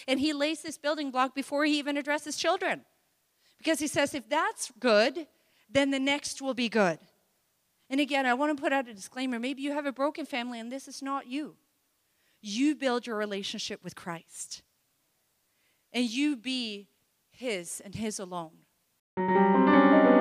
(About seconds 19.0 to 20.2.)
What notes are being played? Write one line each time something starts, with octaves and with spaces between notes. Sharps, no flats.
F#3
F#3
G3
C4
D4
C#4
D#4
B3